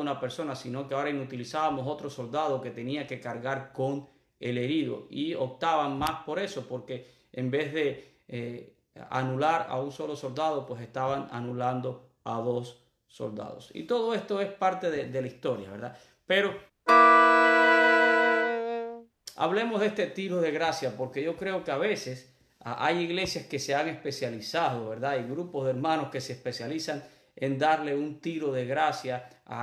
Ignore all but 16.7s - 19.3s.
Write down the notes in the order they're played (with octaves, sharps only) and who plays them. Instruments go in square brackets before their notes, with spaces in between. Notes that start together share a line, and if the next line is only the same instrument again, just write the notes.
[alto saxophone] A#3 [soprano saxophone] E4 [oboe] B4 [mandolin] D6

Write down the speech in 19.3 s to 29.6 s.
hablemos de este tiro de gracia, porque yo creo que a veces hay iglesias que se han especializado, ¿verdad? Hay grupos de hermanos que se especializan en darle un tiro de gracia a